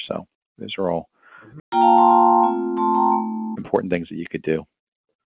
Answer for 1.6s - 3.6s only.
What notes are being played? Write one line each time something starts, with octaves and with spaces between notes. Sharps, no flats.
A#3 F4 G5 A#5
F5 A5
A5 C6
A#3 F4
A3 C4 F4
A3 C4 F4 A5 C6
G5 A#5
A3 D#4